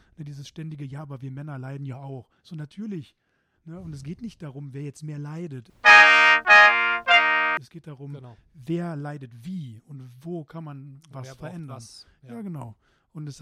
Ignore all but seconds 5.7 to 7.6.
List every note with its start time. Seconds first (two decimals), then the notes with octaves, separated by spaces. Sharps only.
5.84 A#3 D#4 D#5 G#5
6.47 A#3 F4 D#5 G#5
7.07 A#3 D#4 C5 F5